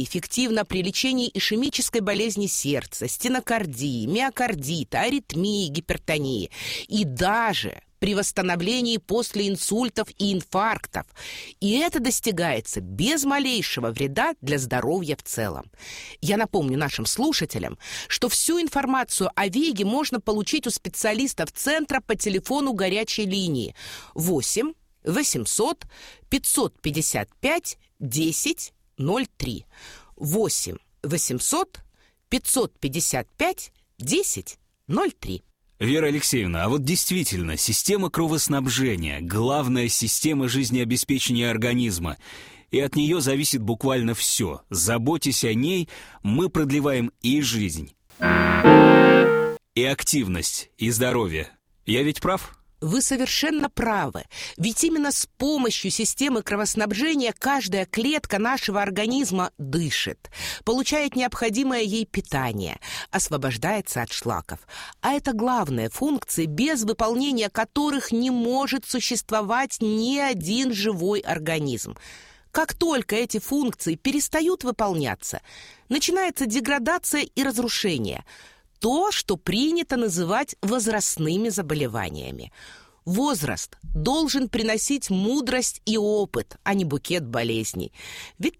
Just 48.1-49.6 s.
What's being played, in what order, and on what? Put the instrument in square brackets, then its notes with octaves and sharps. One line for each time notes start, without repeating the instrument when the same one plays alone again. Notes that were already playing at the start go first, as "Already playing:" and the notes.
[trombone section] B1 F3 [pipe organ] E2 G#3 G6
[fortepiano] D#3 A3 [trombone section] F#3 C4 [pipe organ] A#3 D#4 C5 [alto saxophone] A#4